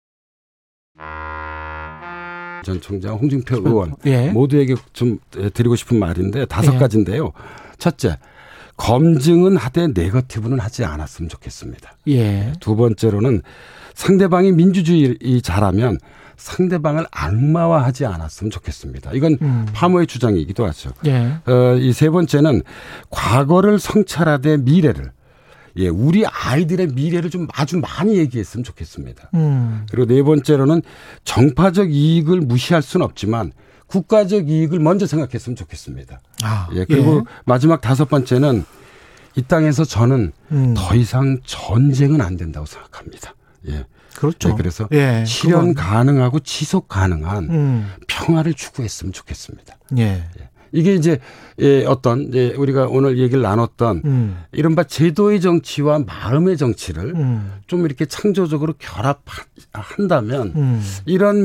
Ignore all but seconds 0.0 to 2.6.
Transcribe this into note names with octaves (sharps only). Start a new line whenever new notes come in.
D#2
F3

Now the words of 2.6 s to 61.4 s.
전 총장, 홍준표 의원 예. 모두에게 좀 드리고 싶은 말인데 다섯 예. 가지인데요. 첫째, 검증은 하되 네거티브는 하지 않았으면 좋겠습니다. 예. 두 번째로는 상대방이 민주주의 잘하면 상대방을 악마화하지 않았으면 좋겠습니다. 이건 음. 파모의 주장이기도 하죠. 예. 어, 이세 번째는 과거를 성찰하되 미래를 예, 우리 아이들의 미래를 좀 아주 많이 얘기했으면 좋겠습니다. 음. 그리고 네 번째로는 정파적 이익을 무시할 수는 없지만 국가적 이익을 먼저 생각했으면 좋겠습니다. 아, 예, 그리고 마지막 다섯 번째는 이 땅에서 저는 음. 더 이상 전쟁은 안 된다고 생각합니다. 예. 그렇죠. 예, 그래서 예, 실현 그건- 가능하고 지속 가능한 음. 평화를 추구했으면 좋겠습니다. 예. 이게 이제 예, 어떤 이제 우리가 오늘 얘기를 나눴던 음. 이른바 제도의 정치와 마음의 정치를 음. 좀 이렇게 창조적으로 결합한다면 음. 이런